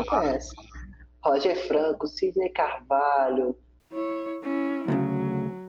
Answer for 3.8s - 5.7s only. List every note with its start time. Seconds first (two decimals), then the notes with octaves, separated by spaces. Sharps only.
3.92 E4 C#5
4.43 C#4 E4
4.88 D2 A2 C#3 F#3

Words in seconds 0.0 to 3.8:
conhece. Roger Franco, Sidney Carvalho,